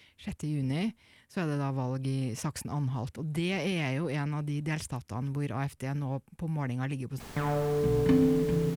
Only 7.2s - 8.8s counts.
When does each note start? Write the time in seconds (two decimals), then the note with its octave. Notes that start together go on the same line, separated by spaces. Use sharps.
7.36 D3
7.84 B1
8.06 E3 C4
8.49 C#3 E3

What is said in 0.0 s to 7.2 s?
6. juni, så er det da valg i Saksen-Anhalt. Og det er jo en av de delstatene hvor AFD nå på målinga ligger på